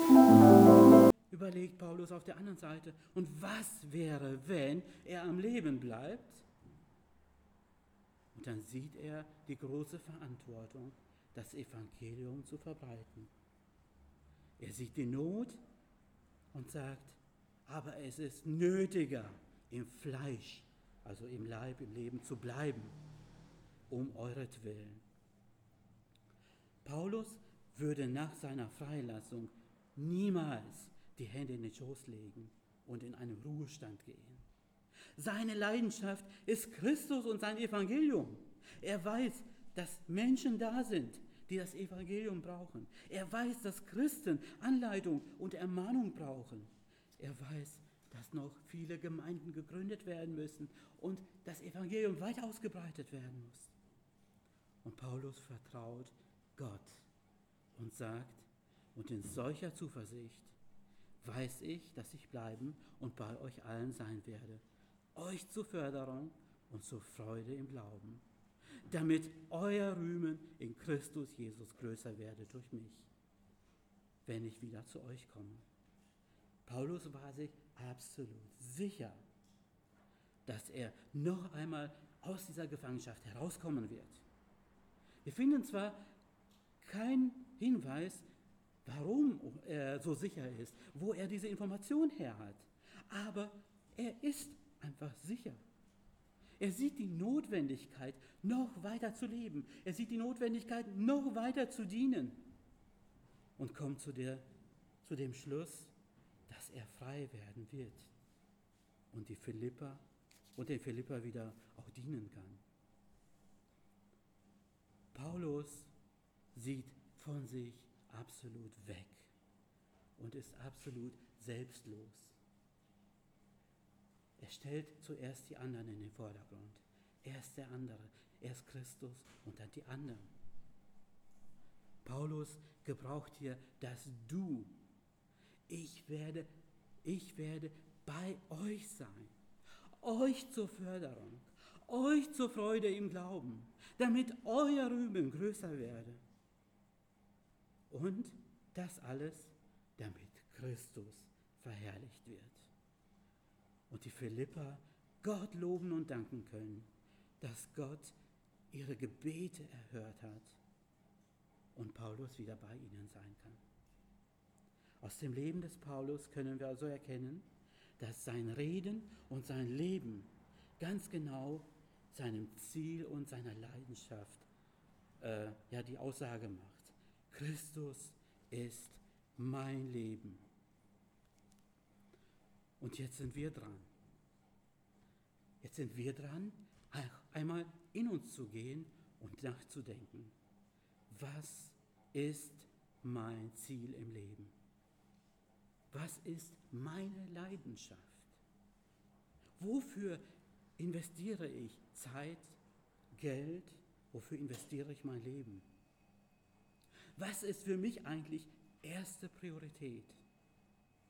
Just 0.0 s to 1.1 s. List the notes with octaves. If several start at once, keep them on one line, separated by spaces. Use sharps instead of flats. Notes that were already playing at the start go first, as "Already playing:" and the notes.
Already playing: E4
C4
E5 G5
A2
D5 F#5
G3
D5
E4 C5 E5
C4
C5 E5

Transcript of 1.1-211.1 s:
überlegt Paulus auf der anderen Seite, und was wäre, wenn er am Leben bleibt? Und dann sieht er die große Verantwortung, das Evangelium zu verbreiten. Er sieht die Not und sagt, aber es ist nötiger, im Fleisch, also im Leib, im Leben zu bleiben, um euretwillen. Paulus würde nach seiner Freilassung niemals die Hände in den Schoß legen und in einen Ruhestand gehen. Seine Leidenschaft ist Christus und sein Evangelium. Er weiß, dass Menschen da sind, die das Evangelium brauchen. Er weiß, dass Christen Anleitung und Ermahnung brauchen. Er weiß, dass noch viele Gemeinden gegründet werden müssen und das Evangelium weit ausgebreitet werden muss. Und Paulus vertraut Gott und sagt, und in solcher Zuversicht weiß ich, dass ich bleiben und bei euch allen sein werde, euch zur Förderung und zur Freude im Glauben, damit euer Rühmen in Christus Jesus größer werde durch mich, wenn ich wieder zu euch komme. Paulus war sich absolut sicher, dass er noch einmal aus dieser Gefangenschaft herauskommen wird. Wir finden zwar keinen Hinweis, warum er so sicher ist, wo er diese Information her hat, aber er ist einfach sicher. Er sieht die Notwendigkeit, noch weiter zu leben. Er sieht die Notwendigkeit, noch weiter zu dienen. Und kommt zu, der, zu dem Schluss, dass er frei werden wird und die Philippa und den Philippa wieder auch dienen kann. Paulus sieht von sich absolut weg und ist absolut selbstlos. Er stellt zuerst die anderen in den Vordergrund. Er ist der andere, erst Christus und dann die anderen. Paulus gebraucht hier das Du. Ich werde, ich werde bei euch sein, euch zur Förderung, euch zur Freude im Glauben, damit euer Rühmen größer werde. Und das alles, damit Christus verherrlicht wird. Und die Philippa Gott loben und danken können, dass Gott ihre Gebete erhört hat und Paulus wieder bei ihnen sein kann. Aus dem Leben des Paulus können wir also erkennen, dass sein Reden und sein Leben ganz genau seinem Ziel und seiner Leidenschaft äh, ja die Aussage macht. Christus ist mein Leben. Und jetzt sind wir dran. Jetzt sind wir dran, einmal in uns zu gehen und nachzudenken. Was ist mein Ziel im Leben? Was ist meine Leidenschaft? Wofür investiere ich Zeit, Geld? Wofür investiere ich mein Leben? Was ist für mich eigentlich erste Priorität?